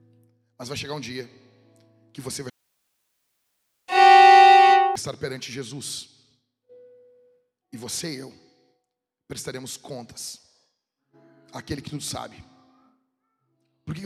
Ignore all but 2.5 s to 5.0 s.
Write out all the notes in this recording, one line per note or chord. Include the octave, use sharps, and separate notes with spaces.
F#4 G4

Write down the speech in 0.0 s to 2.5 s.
Mas vai chegar um dia que você vai